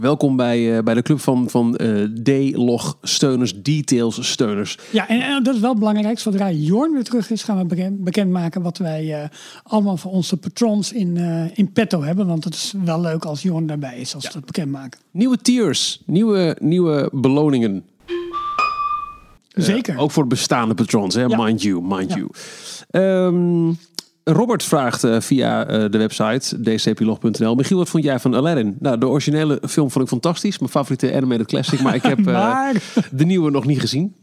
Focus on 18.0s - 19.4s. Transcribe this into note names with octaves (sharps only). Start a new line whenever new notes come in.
F4
D6
D#6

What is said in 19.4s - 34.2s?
Zeker. ook voor bestaande patrons, hè? Ja. mind you, mind Ja. you. Ehm, Robert vraagt eh, via eh, de website dcplog.nl. Michiel, wat vond jij van Aladdin? Nou, de originele film vond ik fantastisch. Mijn favoriete animated classic. Maar ik heb eh, Maar- de nieuwe nog niet gezien.